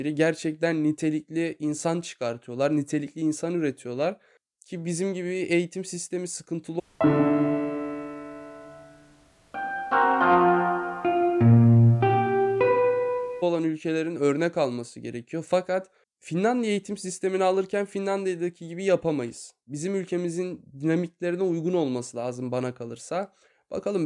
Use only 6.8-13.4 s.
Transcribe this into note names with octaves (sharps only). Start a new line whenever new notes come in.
D3 E5
G5
C4 F#4 A#4
F3 F4
F4
A#2
G4
B4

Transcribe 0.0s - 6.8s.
biri. Gerçekten nitelikli insan çıkartıyorlar. Nitelikli insan üretiyorlar. Ki bizim gibi eğitim sistemi sıkıntılı